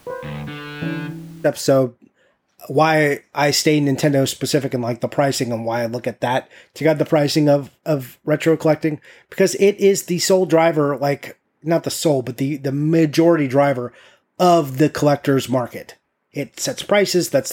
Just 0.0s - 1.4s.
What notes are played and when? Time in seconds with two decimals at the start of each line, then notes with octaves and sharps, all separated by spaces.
0.07 B4 C5
0.24 D2
0.48 D3
0.82 E3 C#4 D4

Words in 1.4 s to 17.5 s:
episode why I stay Nintendo specific and like the pricing and why I look at that to get the pricing of of retro collecting because it is the sole driver, like not the sole, but the the majority driver of the collector's market. It sets prices. That's